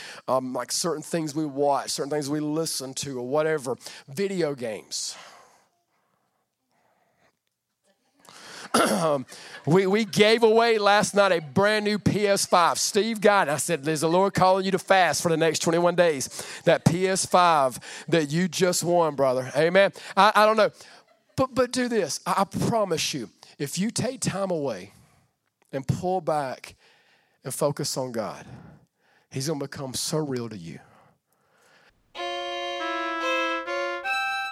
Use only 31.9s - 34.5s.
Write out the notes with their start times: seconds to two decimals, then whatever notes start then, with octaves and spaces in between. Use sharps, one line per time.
32.15 F4 C#5
32.81 E4
33.20 C5
33.67 F4 C#5
34.04 G5 E6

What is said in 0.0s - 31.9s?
um, like certain things we watch, certain things we listen to, or whatever. Video games. We, we gave away last night a brand new PS5. Steve got it. I said, Is the Lord calling you to fast for the next 21 days. That PS5 that you just won, brother. Amen. I, I don't know. But, but do this. I, I promise you, if you take time away and pull back and focus on God, He's going to become so real to you.